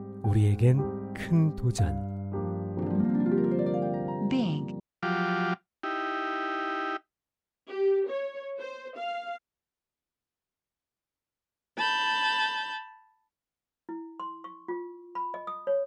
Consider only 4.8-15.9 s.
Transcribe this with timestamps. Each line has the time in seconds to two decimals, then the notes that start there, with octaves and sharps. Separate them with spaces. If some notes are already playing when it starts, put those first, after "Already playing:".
5.03 F3 F#3 F4 G4 D6
5.83 D#4 E4 G4
7.70 G4
8.09 C#5
8.58 C5
8.97 F5
11.77 A5 B5 G6
13.89 E4
14.20 C6
14.44 C#6
14.68 F4
15.15 B5
15.34 D#5
15.47 D#6
15.67 C#5